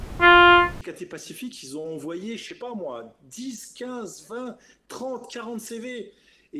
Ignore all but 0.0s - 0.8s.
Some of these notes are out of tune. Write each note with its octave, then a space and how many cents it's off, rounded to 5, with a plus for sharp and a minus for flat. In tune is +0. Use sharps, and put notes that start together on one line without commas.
F4 +5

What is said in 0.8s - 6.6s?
KT Pacifique, ils ont envoyé, je sais pas moi, 10, 15, 20, 30, 40 CV. Et